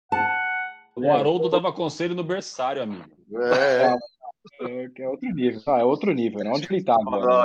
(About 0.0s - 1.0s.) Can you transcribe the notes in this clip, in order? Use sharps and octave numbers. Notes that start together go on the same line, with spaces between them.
F#5 A5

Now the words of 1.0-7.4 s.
O, né? o Haroldo dava conselho no berçário, amigo. É. É, é outro nível, ah, é outro nível, né? Onde ele tá agora?